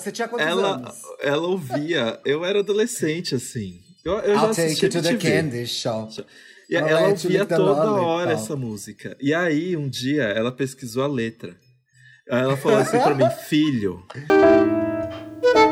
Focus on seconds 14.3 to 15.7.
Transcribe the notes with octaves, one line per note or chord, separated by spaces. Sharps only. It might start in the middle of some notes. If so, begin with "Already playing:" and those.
Already playing: D#4 G4 D#5
E4 E5
B4
D#4 A4 D#5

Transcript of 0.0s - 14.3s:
Você tinha quantos ela, anos? Ela ouvia. Eu era adolescente, assim. Eu, eu I'll já take you to the candy shop. E ela ouvia toda hora essa música. E aí, um dia, ela pesquisou a letra. Aí ela falou assim pra mim, filho,